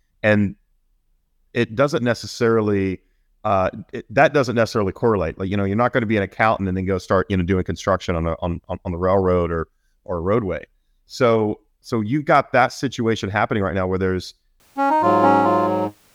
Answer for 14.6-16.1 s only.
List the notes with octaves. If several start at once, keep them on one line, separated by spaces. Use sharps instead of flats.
C#4
D#4
G#2 F#3 F4
C#4
F4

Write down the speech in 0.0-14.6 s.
and it doesn't necessarily. Uh, it, that doesn't necessarily correlate. Like you know, you're not going to be an accountant and then go start you know doing construction on a, on on the railroad or or roadway. So so you've got that situation happening right now where there's